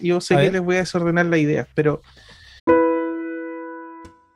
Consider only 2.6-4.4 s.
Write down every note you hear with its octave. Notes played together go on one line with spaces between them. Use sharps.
E4 B4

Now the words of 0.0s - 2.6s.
Yo sé A que ver. les voy a desordenar la idea, pero